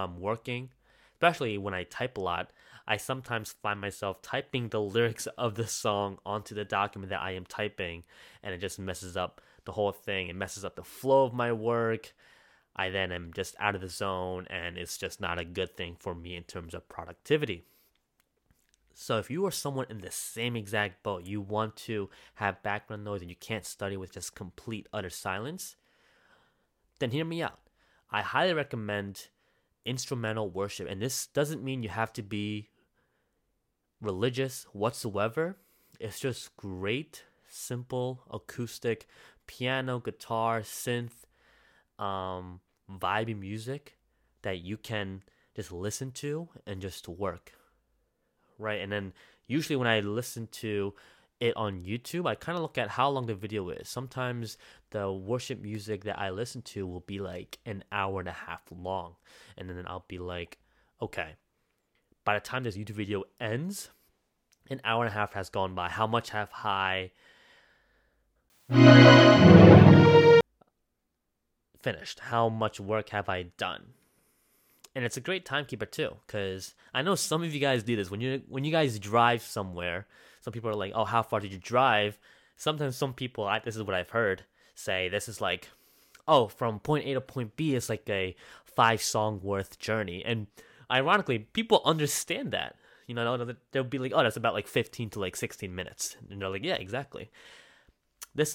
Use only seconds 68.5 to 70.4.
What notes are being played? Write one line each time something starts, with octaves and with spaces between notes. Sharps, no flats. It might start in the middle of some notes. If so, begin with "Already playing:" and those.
B2 C#4 E4 D#5 C6 F#6
F2 G#2 D3 E3 F#3
A#4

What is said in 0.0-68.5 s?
I'm working, especially when I type a lot, I sometimes find myself typing the lyrics of the song onto the document that I am typing, and it just messes up the whole thing. It messes up the flow of my work. I then am just out of the zone, and it's just not a good thing for me in terms of productivity. So, if you are someone in the same exact boat, you want to have background noise and you can't study with just complete utter silence, then hear me out. I highly recommend instrumental worship. And this doesn't mean you have to be religious whatsoever. It's just great, simple, acoustic, piano, guitar, synth, um, vibey music that you can just listen to and just work. Right. And then usually when I listen to it on YouTube, I kind of look at how long the video is. Sometimes the worship music that I listen to will be like an hour and a half long. And then I'll be like, okay, by the time this YouTube video ends, an hour and a half has gone by. How much have I